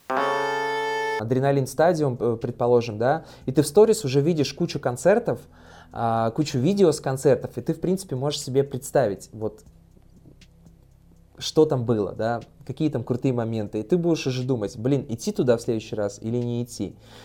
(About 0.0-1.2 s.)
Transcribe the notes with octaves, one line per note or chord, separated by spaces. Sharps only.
C3
C#3 A4